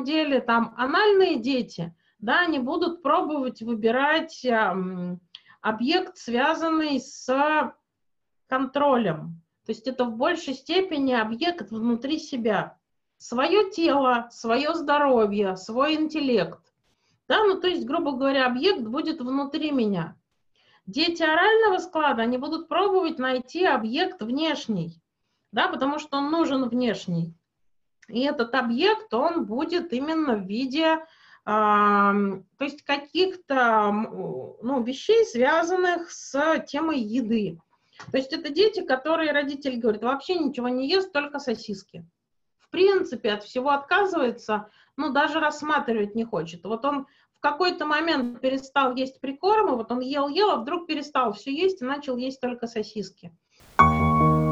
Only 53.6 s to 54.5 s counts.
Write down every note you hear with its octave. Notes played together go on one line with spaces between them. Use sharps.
D#2 C#6
D#2
D#3